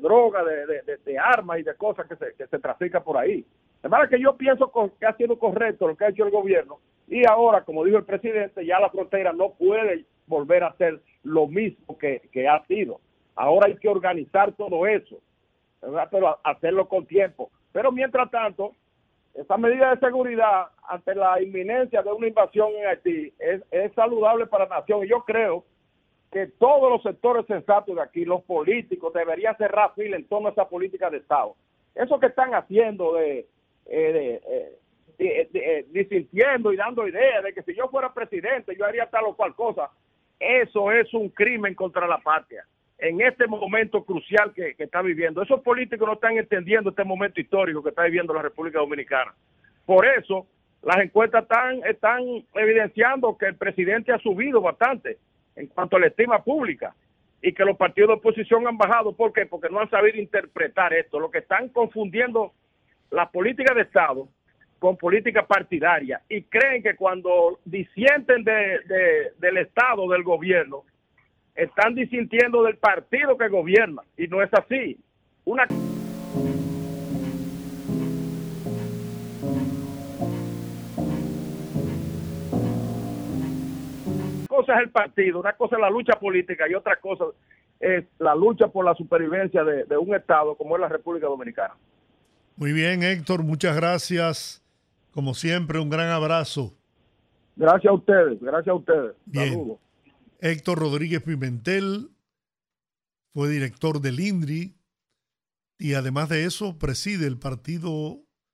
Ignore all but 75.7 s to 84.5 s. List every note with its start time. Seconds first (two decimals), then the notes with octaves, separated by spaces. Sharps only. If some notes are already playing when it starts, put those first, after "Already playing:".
Already playing: C#3 F3 A3 D4 F4
76.33 G#1 F#2 C#3 E3 G#3
77.10 C#2 C3 F3
77.88 C2 C3 E3 G#3
78.65 A#2 F3 G#3
79.42 G#1 F#2 C#3
80.19 A#2 F3 A#3 D4 F4
80.97 D#2 D3 F3 A#3 D#4
81.74 F#1 E2 C#3 E3 A3
82.52 A#1 A#2 F#3 B3
83.29 F2 C3 D#3
84.06 G2 D3 F#3